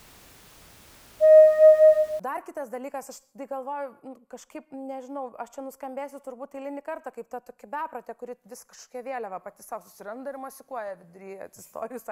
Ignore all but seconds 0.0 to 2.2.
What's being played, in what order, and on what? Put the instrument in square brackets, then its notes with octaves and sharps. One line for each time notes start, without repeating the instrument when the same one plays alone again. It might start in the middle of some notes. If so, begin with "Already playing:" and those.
[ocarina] D#5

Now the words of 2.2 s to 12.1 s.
Dar kitas dalykas, aš tai galvoju, nu, kažkaip, nežinau, aš čia nuskambėsiu turbūt eilinį kartą, kaip ta tokia bepratė, kuri vis kažkokia vėliava pati savo susiranda ir masikuoja viduryje atsistojus